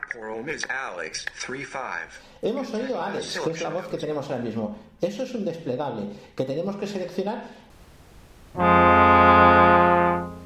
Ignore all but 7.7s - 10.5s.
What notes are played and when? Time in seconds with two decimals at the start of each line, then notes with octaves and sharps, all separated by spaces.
8.58 F2 F3 G#3